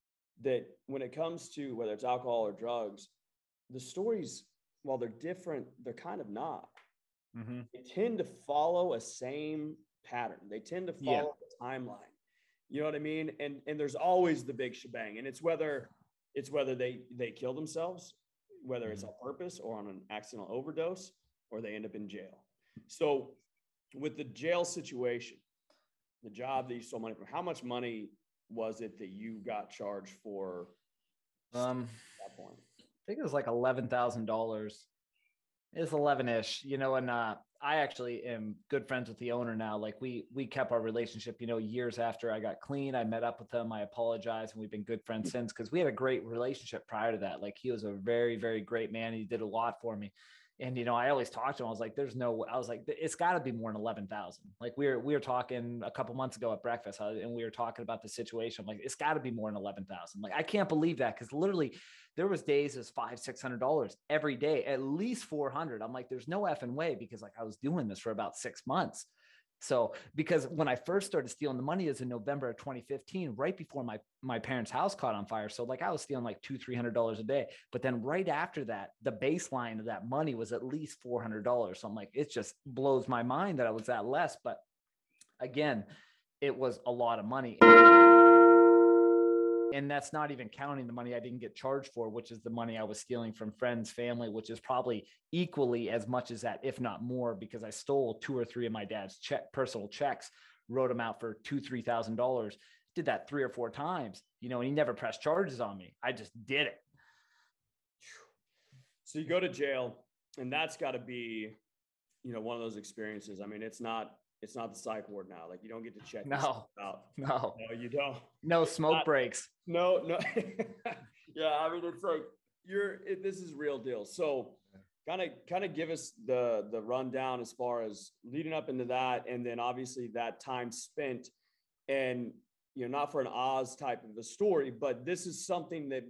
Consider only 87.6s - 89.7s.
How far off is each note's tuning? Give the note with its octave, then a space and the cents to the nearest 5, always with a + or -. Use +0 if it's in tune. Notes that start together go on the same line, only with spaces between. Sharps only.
F4 -30 A#4 -15